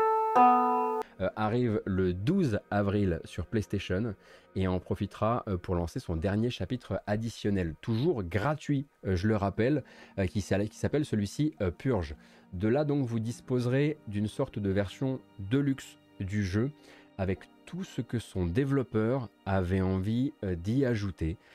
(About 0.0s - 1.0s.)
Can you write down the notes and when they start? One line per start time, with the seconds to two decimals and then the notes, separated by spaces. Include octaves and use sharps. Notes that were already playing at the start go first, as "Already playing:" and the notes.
Already playing: A4
0.36 B3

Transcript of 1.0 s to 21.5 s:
euh, arrive le 12 avril sur PlayStation et en profitera euh, pour lancer son dernier chapitre additionnel, toujours gratuit, euh, je le rappelle, qui s'appelle celui-ci Purge. De là donc vous disposerez d'une sorte de version deluxe du jeu avec tout ce que son développeur avait envie euh, d'y ajouter.